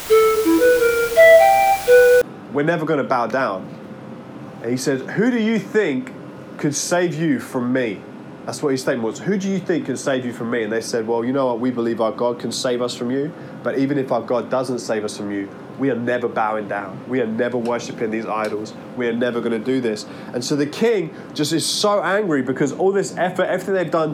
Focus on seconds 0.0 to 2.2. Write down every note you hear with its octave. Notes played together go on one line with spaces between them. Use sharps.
A4
E4
B4
A#4
E5
G5
B4